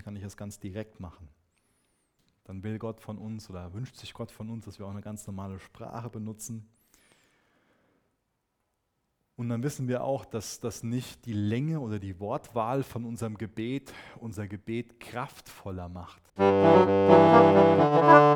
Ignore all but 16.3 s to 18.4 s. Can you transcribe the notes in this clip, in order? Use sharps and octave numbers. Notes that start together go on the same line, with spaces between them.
G2 G3
E3
F#3
G2
E3 F#3
G2 A#3
E3 G3
D3 E3
E3
D3
E4
D4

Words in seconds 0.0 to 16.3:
kann ich es ganz direkt machen dann will Gott von uns oder wünscht sich Gott von uns, dass wir auch eine ganz normale Sprache benutzen. Und dann wissen wir auch, dass das nicht die Länge oder die Wortwahl von unserem Gebet unser Gebet kraftvoller macht.